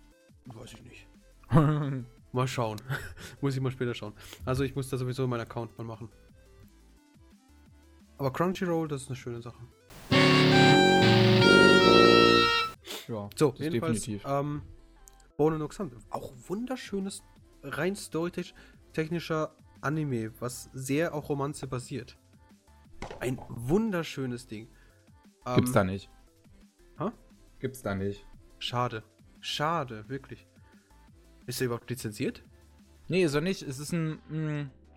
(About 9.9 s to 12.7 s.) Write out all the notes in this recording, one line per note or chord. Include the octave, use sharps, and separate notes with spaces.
D3 F#3 C4 C#5
F#1 G5
A#2 G#3
G1 A#4 F6
A#1 E6